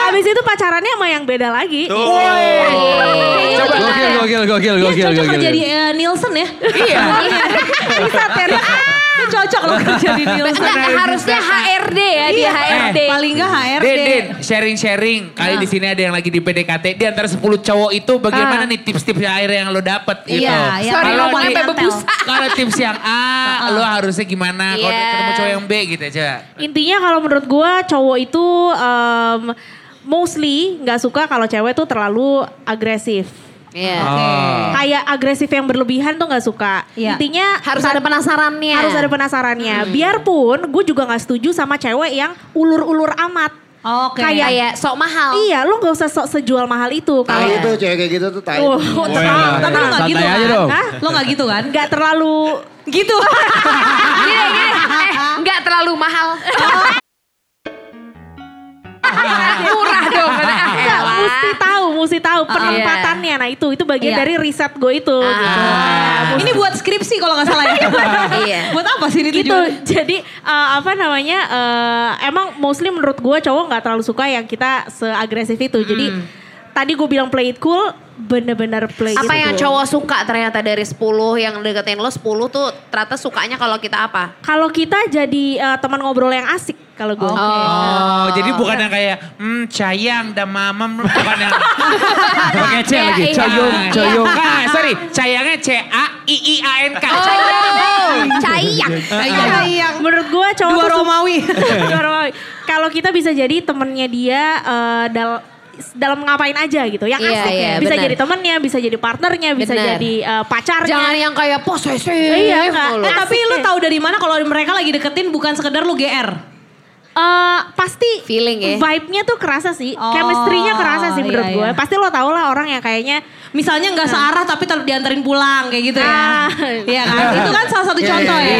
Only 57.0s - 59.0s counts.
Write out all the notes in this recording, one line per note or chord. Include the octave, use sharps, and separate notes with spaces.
D#4 A4 C#5 E5
A#3
E2
C#4 F#5
G2 F#3